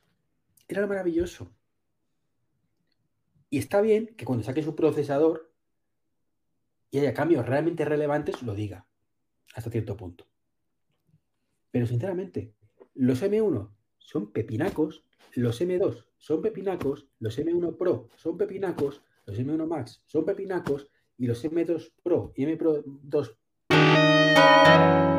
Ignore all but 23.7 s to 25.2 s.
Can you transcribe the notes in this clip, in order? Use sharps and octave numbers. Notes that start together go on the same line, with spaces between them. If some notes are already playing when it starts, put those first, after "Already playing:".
D#3 D4 F#4 G#4
D#5
C#4 D#4 B4
F#2 E3